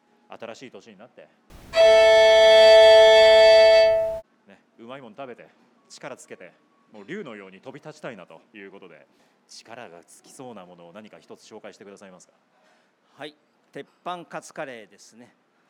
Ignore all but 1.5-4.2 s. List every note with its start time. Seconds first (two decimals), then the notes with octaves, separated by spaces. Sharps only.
1.74 A4 E5